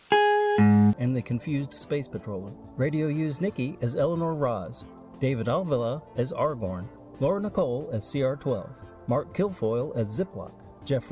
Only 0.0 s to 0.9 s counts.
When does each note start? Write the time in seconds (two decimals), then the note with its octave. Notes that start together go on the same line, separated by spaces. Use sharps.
0.12 G#4
0.58 G#2